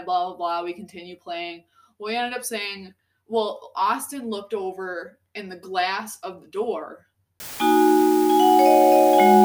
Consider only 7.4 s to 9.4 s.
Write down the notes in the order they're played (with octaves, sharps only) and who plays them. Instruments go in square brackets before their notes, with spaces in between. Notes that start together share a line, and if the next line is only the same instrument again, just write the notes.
[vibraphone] A#3 D#4 F#4 G#5
G#5
F#5
C#5
D#5
D#5
G#5
G#3 F#4 F#5